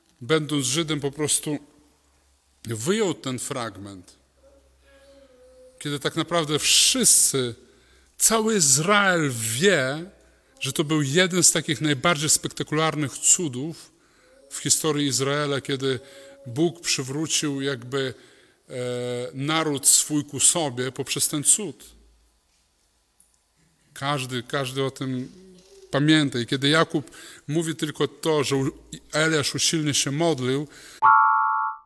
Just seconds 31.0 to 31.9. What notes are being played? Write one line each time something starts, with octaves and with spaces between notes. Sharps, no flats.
A5 B5 C#6 D6 E6 F6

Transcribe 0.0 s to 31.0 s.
będąc Żydem, po prostu wyjął ten fragment, kiedy tak naprawdę wszyscy, cały Izrael wie, że to był jeden z takich najbardziej spektakularnych cudów w historii Izraela, kiedy Bóg przywrócił jakby e, naród swój ku sobie poprzez ten cud. Każdy, każdy o tym pamięta. I kiedy Jakub mówi tylko to, że Eliasz usilnie się modlił,